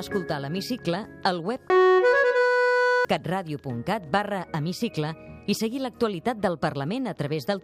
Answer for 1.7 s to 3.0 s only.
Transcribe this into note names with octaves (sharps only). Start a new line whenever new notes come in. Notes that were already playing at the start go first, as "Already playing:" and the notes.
Already playing: F#4
B4
C#5
B4
B4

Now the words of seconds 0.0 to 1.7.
a escoltar l'hemicicle al web